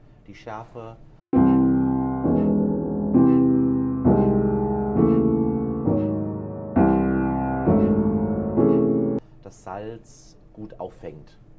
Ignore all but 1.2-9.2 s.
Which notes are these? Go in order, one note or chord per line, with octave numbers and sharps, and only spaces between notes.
C2 C3 E3 C4
E1 E2 D#3 G#3 C#4
C3 E3 C4
C2 C3 D#3 G#3 C4
D#2 C#3 E3 A3
G#2 D#3 F#3
C2 C3 E3 C4
G#1 F#2 D#3 F#3 A3
C3 E3 A3 C#4 G#4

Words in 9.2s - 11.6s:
das Salz gut auffängt.